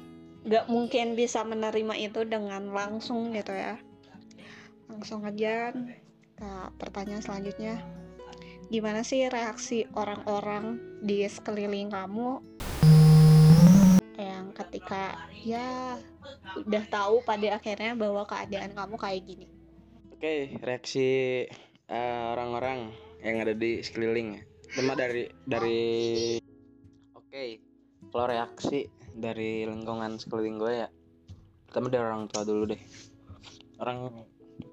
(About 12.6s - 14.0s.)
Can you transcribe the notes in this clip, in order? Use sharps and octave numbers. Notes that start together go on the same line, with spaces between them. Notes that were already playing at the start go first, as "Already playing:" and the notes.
D#3
E3
F3
F#3
G3
F#3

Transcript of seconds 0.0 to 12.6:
nggak mungkin bisa menerima itu dengan langsung gitu ya. Langsung aja ke pertanyaan selanjutnya. Gimana sih reaksi orang-orang di sekeliling kamu